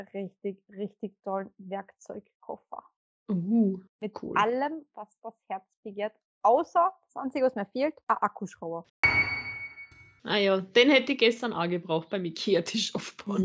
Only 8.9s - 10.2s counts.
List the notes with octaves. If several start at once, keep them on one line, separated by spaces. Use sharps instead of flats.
C#7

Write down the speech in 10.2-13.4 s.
ah ja, den hätte ich gestern auch gebraucht beim Ikea-Tisch aufbauen.